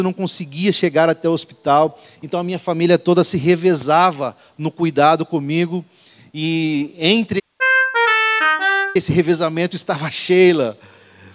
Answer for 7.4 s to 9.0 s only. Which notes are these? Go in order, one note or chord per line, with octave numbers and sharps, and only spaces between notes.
C5
A#4
A4
D#4
G4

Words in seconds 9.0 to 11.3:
esse revezamento estava a Sheila